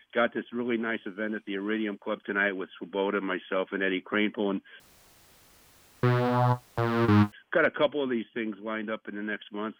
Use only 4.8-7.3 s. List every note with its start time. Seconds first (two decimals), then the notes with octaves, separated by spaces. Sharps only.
6.03 B2
6.78 A#2
7.08 G#2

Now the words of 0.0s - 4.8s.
got this really nice event at the Iridium Club tonight with Swoboda, myself, and Eddie Kranepool, and